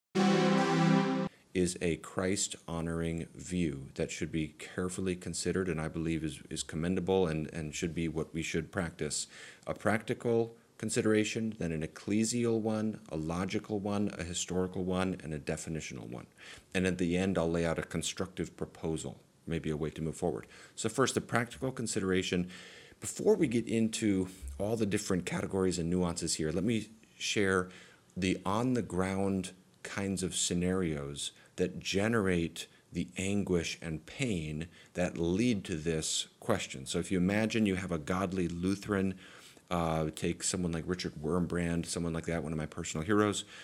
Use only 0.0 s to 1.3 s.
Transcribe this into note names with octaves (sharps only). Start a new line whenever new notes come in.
E3 G3 C4 F#4
G4